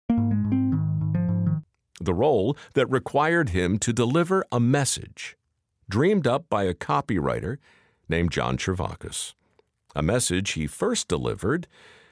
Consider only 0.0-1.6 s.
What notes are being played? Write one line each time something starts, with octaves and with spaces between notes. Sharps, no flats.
A#3
G#2
G#3
G#2
C4
G#2 D#3
G#2
F3
G#2
D#3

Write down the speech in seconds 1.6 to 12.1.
The role that required him to deliver a message dreamed up by a copywriter named John Chervokas. A message he first delivered